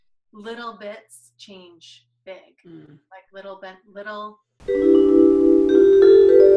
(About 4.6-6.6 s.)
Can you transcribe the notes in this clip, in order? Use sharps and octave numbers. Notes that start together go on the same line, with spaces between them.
G4 B4
D4
E4
D4
E4
G4
F4
G4
F4 A4
G4 B4
D5